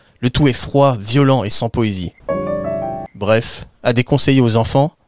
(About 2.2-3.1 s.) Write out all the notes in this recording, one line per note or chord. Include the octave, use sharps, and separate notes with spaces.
F2 D3 G3 C#5
D5
E5
G5